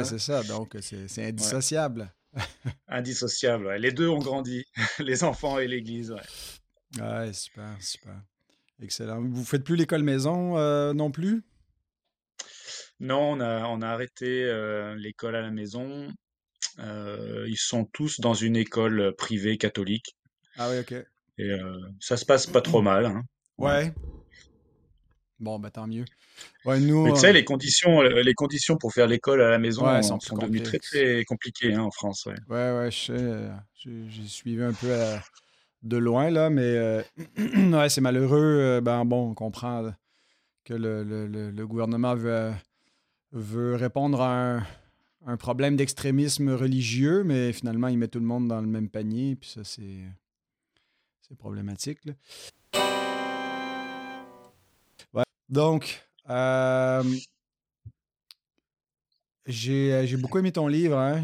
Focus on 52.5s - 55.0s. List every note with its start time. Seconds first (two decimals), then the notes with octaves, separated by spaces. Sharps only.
52.74 B2 G3 C4 F#4 G5